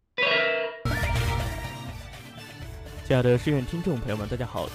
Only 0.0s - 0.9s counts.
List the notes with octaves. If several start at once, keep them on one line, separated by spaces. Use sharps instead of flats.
A#4 B4 C#5 E5